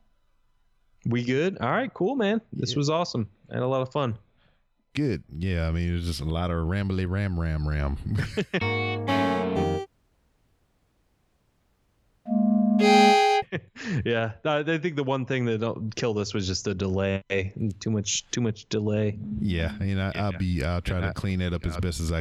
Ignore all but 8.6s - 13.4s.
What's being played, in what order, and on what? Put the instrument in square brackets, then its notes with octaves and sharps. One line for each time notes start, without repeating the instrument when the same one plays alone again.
[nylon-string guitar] G#2 [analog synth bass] A#3 [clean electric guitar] F#4
[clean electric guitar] F#2 A3 [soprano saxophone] C#4
[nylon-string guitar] F2 D#3 [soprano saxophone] G4
[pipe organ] G#3 A#3
[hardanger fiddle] G#4 G5